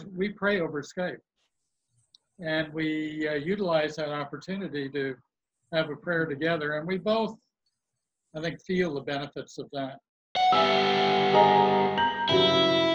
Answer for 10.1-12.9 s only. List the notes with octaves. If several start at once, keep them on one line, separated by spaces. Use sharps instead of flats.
F#5
G3 B3 E5 G#5 E6
G#4 D#5 A#5
A#5 G6 F#7
G2 C#3 F#3 E4